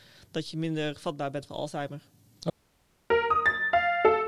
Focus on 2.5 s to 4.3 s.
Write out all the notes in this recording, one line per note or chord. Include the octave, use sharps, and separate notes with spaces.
A#4
D#6
A6
F5
A4